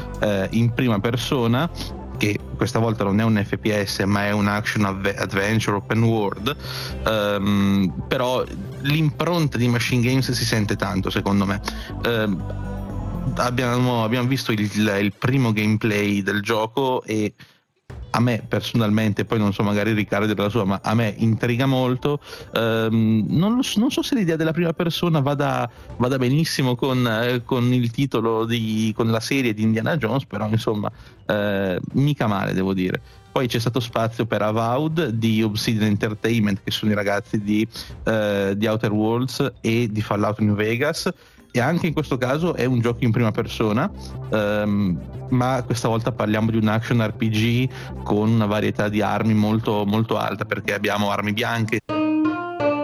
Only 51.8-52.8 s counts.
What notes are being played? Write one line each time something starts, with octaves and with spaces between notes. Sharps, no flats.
D#4
F4
D4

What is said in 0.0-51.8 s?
eh, in prima persona che questa volta non è un FPS ma è un action adventure open world um, però l'impronta di Machine Games si sente tanto secondo me. Um, abbiamo, abbiamo, visto il, il, primo gameplay del gioco e a me personalmente, poi non so magari Riccardo della sua, ma a me intriga molto. Um, non, lo, non, so se l'idea della prima persona vada, vada benissimo con, eh, con, il titolo di, con la serie di Indiana Jones, però insomma, eh, mica male devo dire. Poi c'è stato spazio per Avowed di Obsidian Entertainment, che sono i ragazzi di, eh, di Outer Worlds e di Fallout New Vegas e anche in questo caso è un gioco in prima persona, um, ma questa volta parliamo di un action RPG con una varietà di armi molto, molto alta perché abbiamo armi bianche,